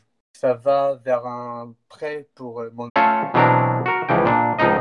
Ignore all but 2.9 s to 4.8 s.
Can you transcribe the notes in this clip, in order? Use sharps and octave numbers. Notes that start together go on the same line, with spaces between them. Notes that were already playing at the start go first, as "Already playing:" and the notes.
A3 C#4 F4 A4 C#5
B2 E3 F#3 C4 D4 A#4
F#4 A#4
C#2 E3 F3 G5
A#2 D4
C#2 F3 C4 D#4 D#5